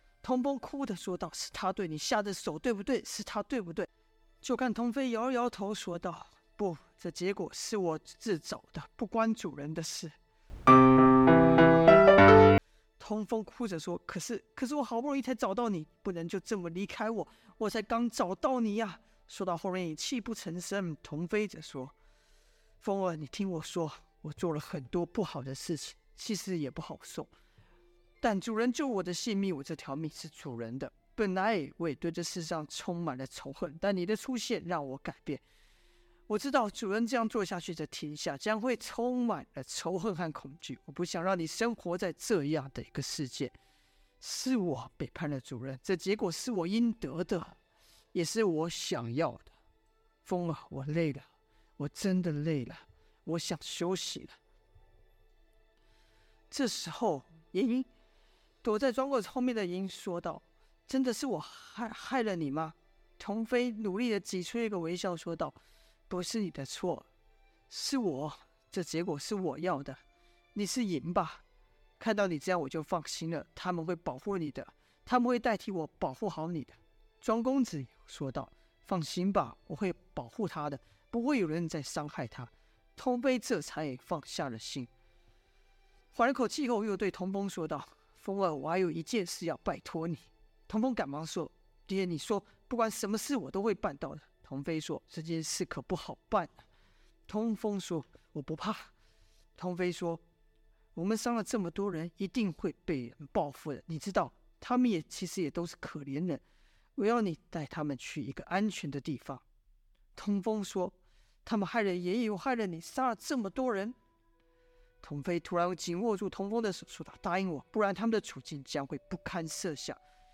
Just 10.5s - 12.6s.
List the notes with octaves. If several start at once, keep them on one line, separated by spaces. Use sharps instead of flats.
C3 D6
C3
E3
E3
G3 E5
D5
G2
A4